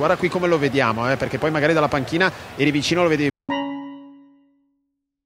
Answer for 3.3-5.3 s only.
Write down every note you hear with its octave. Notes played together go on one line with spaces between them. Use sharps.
C#4 A#5 B5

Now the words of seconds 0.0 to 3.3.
Guarda qui come lo vediamo, eh, perché poi magari dalla panchina eri vicino lo vedevi